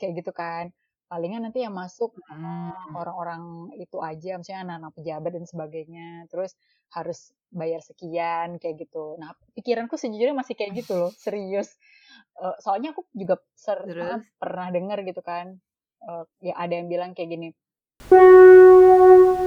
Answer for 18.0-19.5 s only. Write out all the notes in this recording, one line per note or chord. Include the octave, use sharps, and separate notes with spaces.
F#4